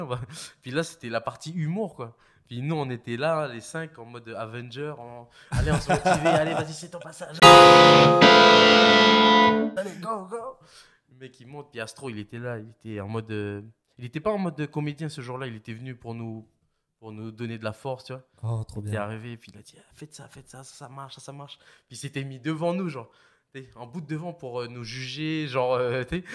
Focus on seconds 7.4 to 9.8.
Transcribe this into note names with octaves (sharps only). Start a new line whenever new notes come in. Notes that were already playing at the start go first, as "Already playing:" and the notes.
D2 F3 G#4 B4 A#5
A3 D4 B4 F5